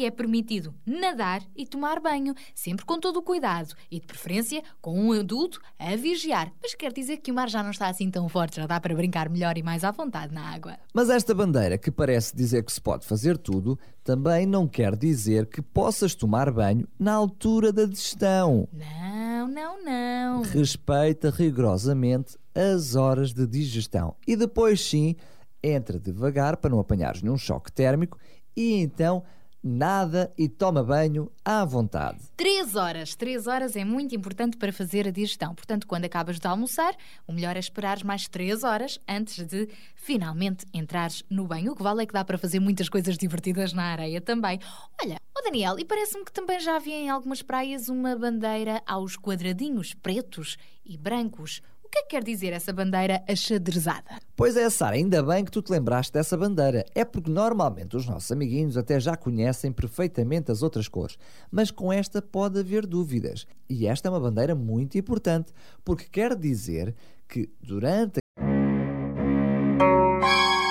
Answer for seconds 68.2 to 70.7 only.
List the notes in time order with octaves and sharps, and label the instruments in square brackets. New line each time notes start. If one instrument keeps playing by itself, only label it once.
[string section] C#2
C#2
[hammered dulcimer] F#3
[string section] G5 C#6 G#6 [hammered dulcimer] C6